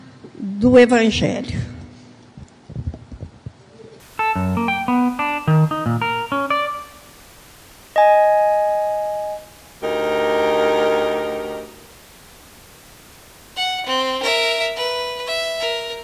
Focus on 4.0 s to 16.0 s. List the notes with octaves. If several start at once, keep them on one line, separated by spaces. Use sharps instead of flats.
A4
F#2
A#3
G5
B3
D4
D#3
D#4
A#2
A#4
C#4
D5
D#5 G#5
D2 D#4 G4 A#4
F#5
C4
A#4 E5
B4
E5
A#4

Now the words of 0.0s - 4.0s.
do Evangelho.